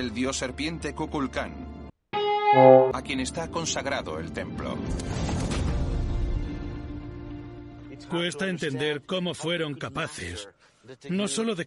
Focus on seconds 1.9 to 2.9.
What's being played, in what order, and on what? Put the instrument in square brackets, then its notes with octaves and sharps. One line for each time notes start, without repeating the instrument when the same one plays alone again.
[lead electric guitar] G#4
[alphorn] C3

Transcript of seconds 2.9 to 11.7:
a quien está consagrado el templo. Cuesta entender cómo fueron capaces no solo de